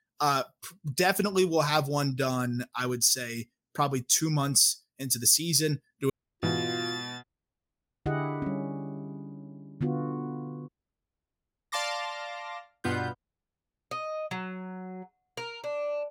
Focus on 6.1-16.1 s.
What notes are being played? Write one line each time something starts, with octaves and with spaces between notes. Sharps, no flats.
G#2 B2 E3 F4 A6
D3 E4 G4 G#4 D#5 F#5
G3 C#4
D3 B3 F4 F#4
D5 F5 A5 C6 D6 A#6
G2 B2 B3 F4 G6
D#5
F#3
A#4
D4